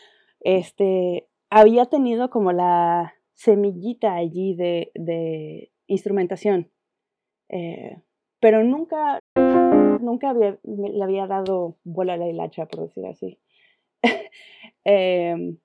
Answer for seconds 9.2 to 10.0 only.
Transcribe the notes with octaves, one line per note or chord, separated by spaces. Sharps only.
C4 F4
F4
G#3 D4